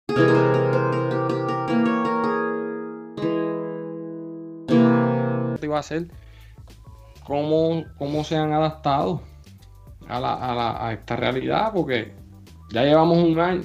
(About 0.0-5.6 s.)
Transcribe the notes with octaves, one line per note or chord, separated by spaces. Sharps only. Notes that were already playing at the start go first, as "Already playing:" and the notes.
G#4
C3 E3 G#3 A#4
A#4
C5
A#4
C5
A#4
G4
G4
A#4
E3 A#3 A#4
C#5
A#4
G#4
E3 G#3
C3 E3 A#3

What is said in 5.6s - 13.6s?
te iba a hacer. ¿Cómo, cómo se han adaptado a, la, a, la- a esta realidad? Porque ya llevamos un año,